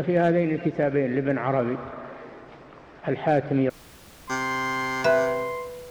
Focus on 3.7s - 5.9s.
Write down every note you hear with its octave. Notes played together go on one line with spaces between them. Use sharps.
C3 C6
B4 E5 C6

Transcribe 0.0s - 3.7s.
في هذين الكتابين لابن عربي الحاتمي